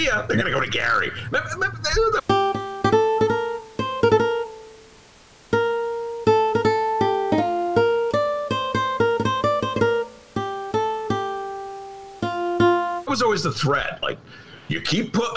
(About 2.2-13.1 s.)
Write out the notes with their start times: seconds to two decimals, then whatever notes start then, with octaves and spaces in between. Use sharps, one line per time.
2.29 G4
2.54 G4
2.84 G4
2.92 A4
3.21 A4
3.30 A#4
3.79 C5
4.03 A#4
4.12 A4
4.20 A#4
5.53 A#4
6.27 A4
6.55 A#4
6.65 A4
7.01 G4
7.32 D#4
7.38 F4
7.76 A#4
8.13 D5
8.51 C5
8.75 C5
9.00 A#4
9.20 A#4
9.25 C5
9.44 D5
9.62 C5
9.76 C5
9.81 A#4
10.36 G4
10.74 A4
11.10 G4
12.22 F4
12.60 F4